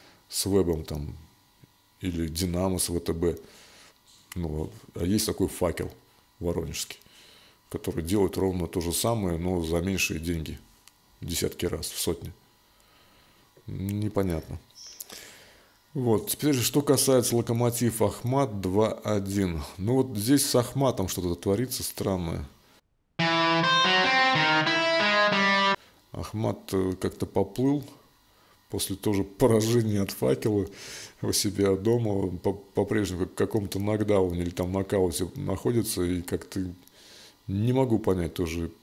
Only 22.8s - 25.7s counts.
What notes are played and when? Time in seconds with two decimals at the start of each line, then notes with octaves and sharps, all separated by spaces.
23.19 E3
23.64 C5
23.84 F#3
24.04 C4
24.35 D#3
24.67 E4
25.00 G#3
25.32 G3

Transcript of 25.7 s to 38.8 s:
Ахмат э, как-то поплыл после тоже поражения от факела у себя дома. По-прежнему по в каком-то нокдауне или там нокауте находится. И как-то не могу понять тоже.